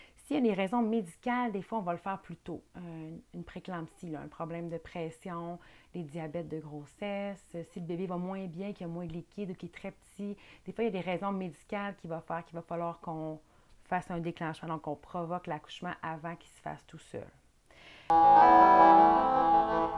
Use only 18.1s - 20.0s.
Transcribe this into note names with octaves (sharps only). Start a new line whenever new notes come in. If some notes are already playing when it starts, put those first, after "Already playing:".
Already playing: E3
A2
D#4
B3 E4
G3
E3
A3
C4
E3
A3
E3